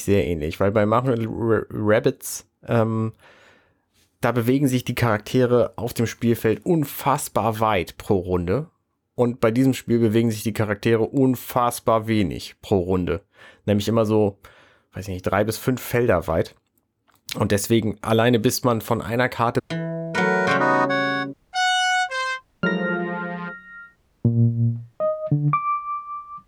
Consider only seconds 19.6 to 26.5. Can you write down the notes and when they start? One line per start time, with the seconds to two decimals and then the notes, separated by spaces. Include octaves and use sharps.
19.70 E3
20.15 F#3 A3 A#4 B4
20.47 C#3 G3 C#4 F#4 C5
20.60 B3 D#4 F#4
20.89 C#5 F#5
21.55 F#5
22.10 C5
22.63 F3 F#3 G#3 E4 A4 A#4 F6 A#6
24.25 A#2
25.00 D#5
25.32 D3
25.53 D6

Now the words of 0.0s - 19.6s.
sehr ähnlich, weil bei Mario Rabbits ähm, da bewegen sich die Charaktere auf dem Spielfeld unfassbar weit pro Runde. Und bei diesem Spiel bewegen sich die Charaktere unfassbar wenig pro Runde. Nämlich immer so, weiß ich nicht, drei bis fünf Felder weit. Und deswegen alleine bis man von einer Karte